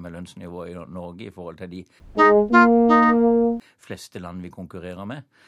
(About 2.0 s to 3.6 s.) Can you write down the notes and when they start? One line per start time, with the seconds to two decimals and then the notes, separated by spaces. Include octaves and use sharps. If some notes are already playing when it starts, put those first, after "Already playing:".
2.16 G#3 D#4
2.52 A#3 F4
2.88 D#4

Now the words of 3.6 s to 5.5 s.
fleste land vi konkurrerer med.